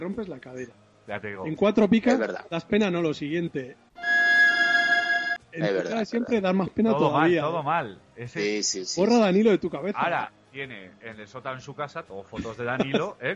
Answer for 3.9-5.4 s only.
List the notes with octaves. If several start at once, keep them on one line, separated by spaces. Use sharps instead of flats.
F5 G#6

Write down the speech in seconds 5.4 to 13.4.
En Es verdad, es siempre das más pena Todo mal, todavía. todo mal. Ese- Sí, sí, sí. Borra Danilo de tu cabeza. Ahora tiene en el sótano en su casa todo fotos de Danilo, ¿eh?